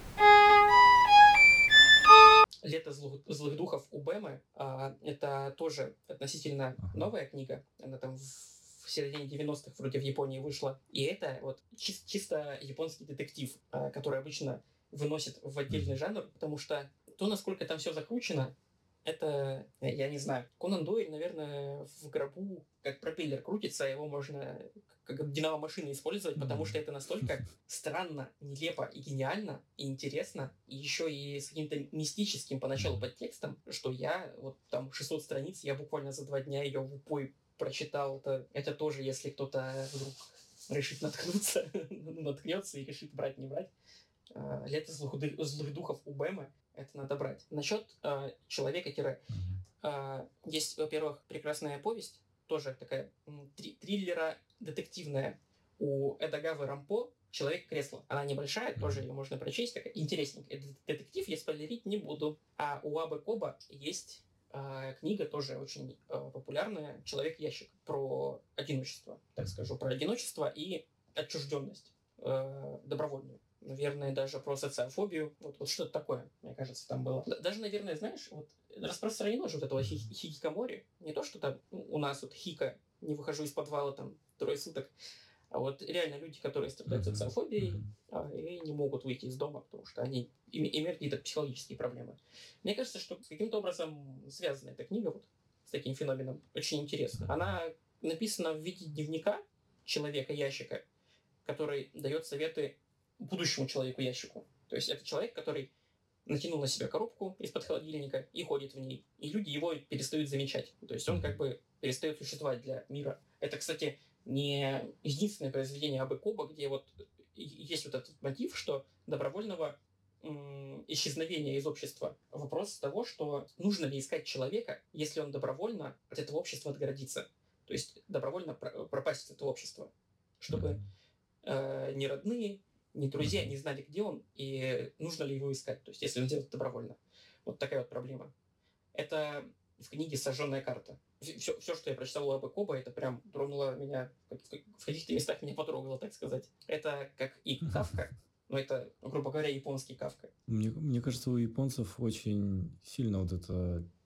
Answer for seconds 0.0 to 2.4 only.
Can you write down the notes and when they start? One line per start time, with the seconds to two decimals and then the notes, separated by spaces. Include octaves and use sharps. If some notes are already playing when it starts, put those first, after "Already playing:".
0.19 G#4
0.69 B5
1.07 G#5
1.37 D7
1.71 A6
2.07 A4 D#6